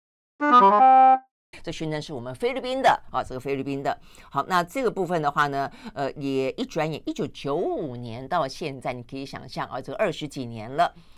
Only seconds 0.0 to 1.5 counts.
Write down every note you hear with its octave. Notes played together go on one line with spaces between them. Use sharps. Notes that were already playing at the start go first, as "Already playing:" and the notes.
D4
B3
G3
G#3
C4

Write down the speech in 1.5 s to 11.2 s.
这宣称是我们菲律宾的啊，这个菲律宾的。好，那这个部分的话呢，呃，也一转眼，一九九五年到现在，你可以想象啊，这二十几年了。